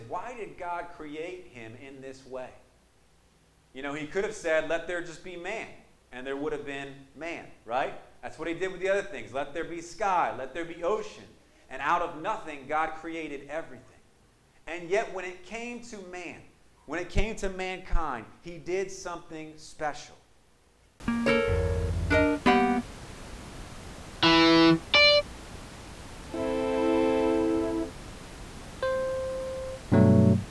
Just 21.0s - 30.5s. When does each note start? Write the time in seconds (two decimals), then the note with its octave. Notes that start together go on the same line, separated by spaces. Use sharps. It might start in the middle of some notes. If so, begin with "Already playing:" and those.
21.08 A#3
21.26 A4 A#4 C#5
21.48 G1 E2
22.10 D4 A#4 D#5
22.46 G3 A#3 B3 G4 F#5
24.23 E3
24.95 D5
26.34 C4 E4 A4
28.83 C5
29.92 G2 B2 F#3 A3